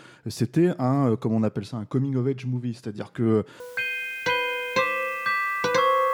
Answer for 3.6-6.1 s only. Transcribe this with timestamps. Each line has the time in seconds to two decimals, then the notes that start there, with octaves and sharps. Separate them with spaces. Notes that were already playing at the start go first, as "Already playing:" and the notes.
Already playing: B4
3.77 G6 C7 D#7 G7
4.26 B4 G6 C7 D#7 G7
4.76 C5 D6 G6 B6 E7
5.26 D6 G6 B6 E7
5.64 B4
5.74 C5 C#6 E6 G#6 C7